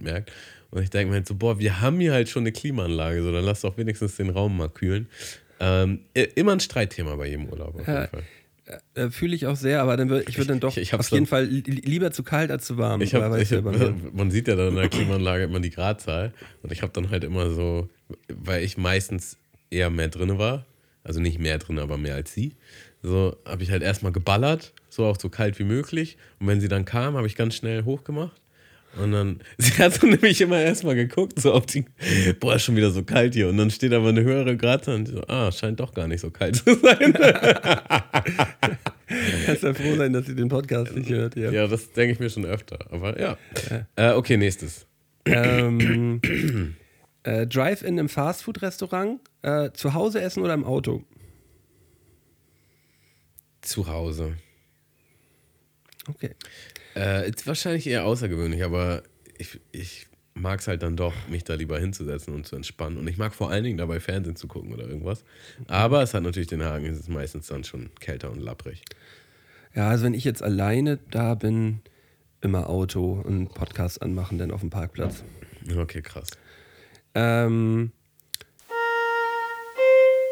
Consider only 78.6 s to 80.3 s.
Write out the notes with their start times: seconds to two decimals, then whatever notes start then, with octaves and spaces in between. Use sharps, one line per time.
78.72 A#4
79.77 C5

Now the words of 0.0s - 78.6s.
merkt. Und ich denke mir halt so, boah, wir haben hier halt schon eine Klimaanlage, so dann lass doch wenigstens den Raum mal kühlen. Ähm, immer ein Streitthema bei jedem Urlaub auf jeden ja. Fall. Äh, Fühle ich auch sehr, aber dann würde ich würde dann doch ich, ich auf jeden Fall lieber zu kalt als zu warm. Ich hab, ich hab, man sieht ja dann in der Klimaanlage immer die Gradzahl und ich habe dann halt immer so, weil ich meistens eher mehr drin war, also nicht mehr drin, aber mehr als sie, so habe ich halt erstmal geballert, so auch so kalt wie möglich und wenn sie dann kam, habe ich ganz schnell hochgemacht und dann, sie hat so nämlich immer erstmal geguckt, so ob die, boah, ist schon wieder so kalt hier. Und dann steht aber eine höhere Gradzahl und so, ah, scheint doch gar nicht so kalt zu sein. Kannst ja froh sein, dass sie den Podcast nicht hört. Ja, ja das denke ich mir schon öfter. Aber ja. Äh, okay, nächstes. Ähm, äh, Drive-In im Fastfood-Restaurant, äh, zu Hause essen oder im Auto? Zu Hause. Okay. Äh, ist wahrscheinlich eher außergewöhnlich, aber ich, ich mag es halt dann doch, mich da lieber hinzusetzen und zu entspannen. Und ich mag vor allen Dingen dabei Fernsehen zu gucken oder irgendwas. Aber es hat natürlich den Haken, es ist meistens dann schon kälter und lapprig. Ja, also wenn ich jetzt alleine da bin, immer Auto und Podcast anmachen, dann auf dem Parkplatz. Okay, krass. Ähm,